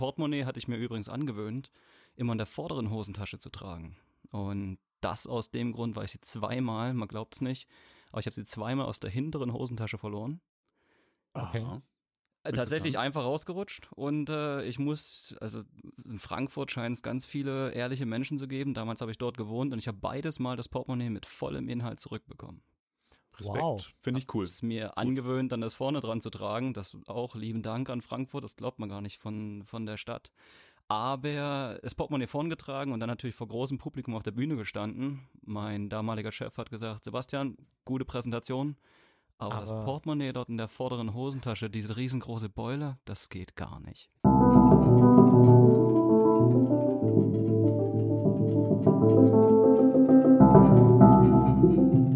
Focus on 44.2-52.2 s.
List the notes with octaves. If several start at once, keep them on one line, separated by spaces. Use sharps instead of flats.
C2
B3
C2
G3
B2
B3
G3
B2
B2
A3
E4
E4
A3
E4
B2
C4
D4
G4
A2
G3
A2
A2
D4
G4
A2
D4
G3
A2
D4
G3
G3
A2
C4
A3
A3
C4
C4
C4
C4
C4
C2
G3
B2
B2
C2
B2
C2
C2
F3
C4
C3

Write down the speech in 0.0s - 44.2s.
Portemonnaie hatte ich mir übrigens angewöhnt, immer in der vorderen Hosentasche zu tragen. Und das aus dem Grund, weil ich sie zweimal, man glaubt's nicht, aber ich habe sie zweimal aus der hinteren Hosentasche verloren. Okay. Äh, Tatsächlich einfach rausgerutscht und äh, ich muss, also in Frankfurt scheint es ganz viele ehrliche Menschen zu geben. Damals habe ich dort gewohnt und ich habe beides Mal das Portemonnaie mit vollem Inhalt zurückbekommen. Respekt. Wow. Finde ich cool. Es ist mir angewöhnt, dann das vorne dran zu tragen. Das auch lieben Dank an Frankfurt, das glaubt man gar nicht von, von der Stadt. Aber das Portemonnaie vorn getragen und dann natürlich vor großem Publikum auf der Bühne gestanden. Mein damaliger Chef hat gesagt, Sebastian, gute Präsentation, aber, Aber- das Portemonnaie dort in der vorderen Hosentasche, diese riesengroße Beule, das geht gar nicht.